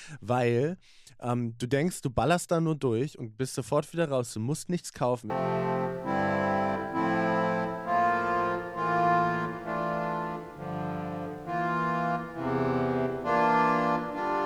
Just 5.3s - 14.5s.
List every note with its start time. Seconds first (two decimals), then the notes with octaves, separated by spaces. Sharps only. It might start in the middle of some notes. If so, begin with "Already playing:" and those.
Already playing: C3 F3 A3 C4
6.02 G2 D3 G3 C4 E4
6.93 A2 F3 C4 E4
7.83 A2 F3 A#3 F4
8.73 A2 E3 A#3 F4
9.63 E3 A3 D4 F4
10.54 G2 D3 F3
11.43 E3 A#3 F4
12.34 E2 C3 E3
13.24 E3 A#3 D4 F4
14.14 D3 G3 D4 F4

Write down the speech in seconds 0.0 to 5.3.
weil ähm, du denkst, du ballerst da nur durch und bist sofort wieder raus. Du musst nichts kaufen.